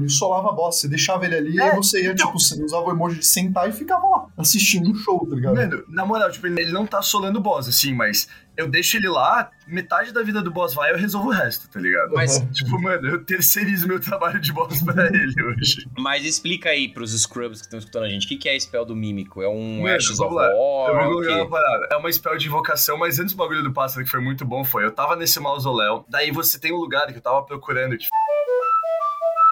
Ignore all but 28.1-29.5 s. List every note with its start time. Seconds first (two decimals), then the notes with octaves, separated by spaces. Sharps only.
28.12 A5
28.28 D5
28.47 B4
28.61 E6
28.83 E5
29.00 D6
29.21 E5
29.36 E6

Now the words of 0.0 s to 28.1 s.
ele solava a boss. Você deixava ele ali É, e você ia, então. tipo, você usava o emoji de sentar e ficava lá, assistindo o show, tá ligado? Mano, na moral, tipo, ele não tá solando boss, assim, mas eu deixo ele lá, metade da vida do boss vai, eu resolvo o resto, tá ligado? Mas- Tipo, mano, eu terceirizo meu trabalho de boss pra ele hoje. Mas explica aí pros scrubs que estão escutando a gente, o que, que é spell do mímico? É um Mano, Ashes of. War? Eu é vou o colocar uma parada. É uma spell de invocação, mas antes do bagulho do pássaro, que foi muito bom, foi. Eu tava nesse mausoléu, daí você tem um lugar que eu tava procurando, que